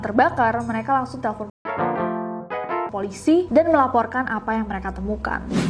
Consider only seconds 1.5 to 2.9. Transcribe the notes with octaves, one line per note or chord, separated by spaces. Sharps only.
E4 A4 A#4 C#5 F5
D3 F3 A#3 B3
F3 A3 G4
G#4 B4 D#5 F#5 G#5
E4 F4 A4 A#4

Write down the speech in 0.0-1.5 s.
terbakar. Mereka langsung telepon